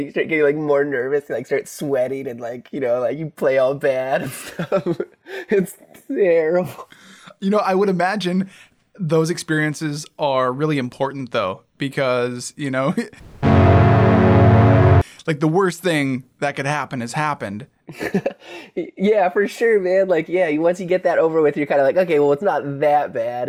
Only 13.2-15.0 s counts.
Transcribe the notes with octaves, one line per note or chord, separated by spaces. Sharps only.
F#2 A2 C#3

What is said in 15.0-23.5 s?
like the worst thing that could happen has happened. yeah, for sure, man. Like, yeah, once you get that over with, you're kind of like, okay, well, it's not that bad.